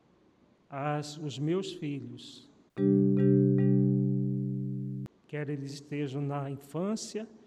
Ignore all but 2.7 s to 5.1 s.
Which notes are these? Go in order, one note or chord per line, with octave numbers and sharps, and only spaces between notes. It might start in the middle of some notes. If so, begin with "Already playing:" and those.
C3 G3 D4 G4
C3 G3 D4 G4
C3 G3 D4 G4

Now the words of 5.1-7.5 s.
quer eles estejam na infância,